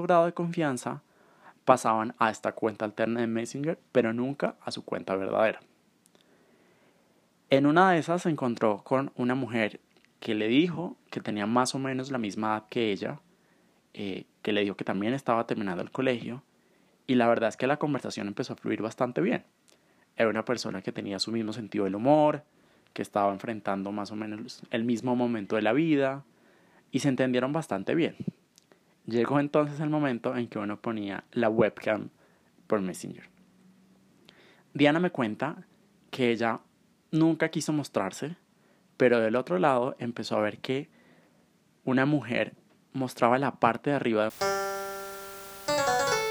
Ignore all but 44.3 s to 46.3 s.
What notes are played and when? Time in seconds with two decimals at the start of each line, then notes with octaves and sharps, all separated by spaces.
44.41 G3
45.68 D4
45.78 C#4
45.87 B3
45.99 C#4
46.07 B4
46.12 A4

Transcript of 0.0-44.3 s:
grado de confianza pasaban a esta cuenta alterna de Messenger, pero nunca a su cuenta verdadera. En una de esas se encontró con una mujer que le dijo que tenía más o menos la misma edad que ella, eh, que le dijo que también estaba terminando el colegio, y la verdad es que la conversación empezó a fluir bastante bien. Era una persona que tenía su mismo sentido del humor, que estaba enfrentando más o menos el mismo momento de la vida, y se entendieron bastante bien. Llegó entonces el momento en que uno ponía la webcam por Messenger. Diana me cuenta que ella nunca quiso mostrarse, pero del otro lado empezó a ver que una mujer mostraba la parte de arriba de